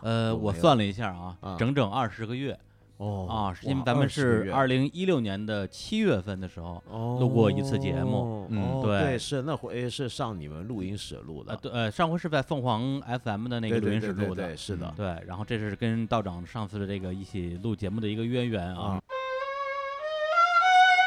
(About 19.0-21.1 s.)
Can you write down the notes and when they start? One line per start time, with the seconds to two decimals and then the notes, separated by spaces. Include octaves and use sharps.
19.10 C5
19.41 C#5
20.01 D#5
20.32 F5
20.63 F#5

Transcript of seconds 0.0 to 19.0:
呃，我算了一下啊，啊整整二十个月 哦啊，是因为咱们20个月是二零一六年的七月份的时候 录过一次节目。嗯哦对对，是那回是上你们录音室录的呃，，对，呃，上回是在凤凰 FM 的那个录音室录的。是的，对，然后这是跟道长上次的这个一起录节目的一个渊源啊。